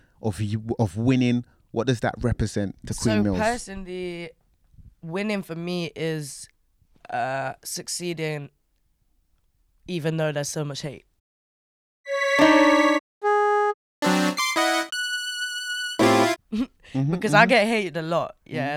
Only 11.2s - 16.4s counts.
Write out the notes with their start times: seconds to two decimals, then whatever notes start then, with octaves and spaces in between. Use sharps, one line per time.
12.04 C#5 B6
12.39 D4 D#4
13.24 G#4
14.02 F#3 C4 D4
14.37 C6 D6 C7
14.56 E4 D#5 F#5
14.92 F#6
15.99 A2 C4 E4 F4 G4